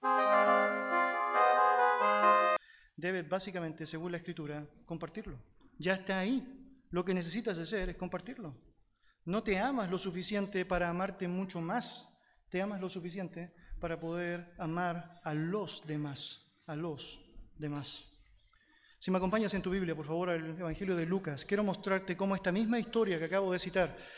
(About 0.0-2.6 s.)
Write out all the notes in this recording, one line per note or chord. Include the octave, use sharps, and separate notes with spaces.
C4 G#4 C5
D#5 G5
G#3
D5 F5
C4 D5 F5
C4
F4
G#4
B3 C5 D#5
B3 G#4 C5
G#4 B4
G#3 G#4 C5
F4 C5 D#5